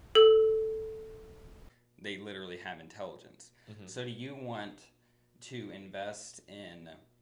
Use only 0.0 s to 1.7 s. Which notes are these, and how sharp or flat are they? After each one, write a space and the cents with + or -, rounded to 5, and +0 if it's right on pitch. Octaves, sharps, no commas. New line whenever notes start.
A4 +0 E6 -30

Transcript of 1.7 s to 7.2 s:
they literally have intelligence. Mm-hmm. So do you want to invest in